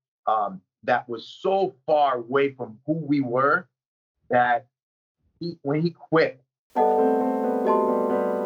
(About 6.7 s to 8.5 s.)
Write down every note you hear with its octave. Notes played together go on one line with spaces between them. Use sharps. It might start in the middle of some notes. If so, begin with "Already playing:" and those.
G3 B3 A4 D#5 F#5 A5
A3 C4
A3 C4
G3 B3
F#3 A3 G4 D#5 A5 C6
G3 B3
G3 B3